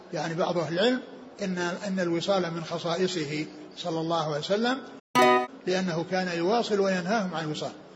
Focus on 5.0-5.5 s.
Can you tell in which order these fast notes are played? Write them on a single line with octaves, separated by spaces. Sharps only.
B3 F#4 D#5